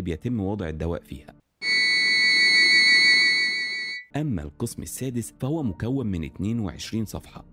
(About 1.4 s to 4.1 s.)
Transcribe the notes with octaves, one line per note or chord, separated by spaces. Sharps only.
B6 C#7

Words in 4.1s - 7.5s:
أما القسم السادس فهو مكون من 22 صفحة.